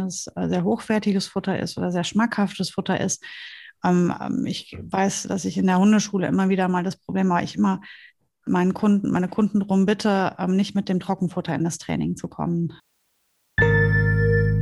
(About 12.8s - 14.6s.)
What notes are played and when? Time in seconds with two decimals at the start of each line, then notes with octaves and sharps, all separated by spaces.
13.58 G#1 C#3 A#4 A6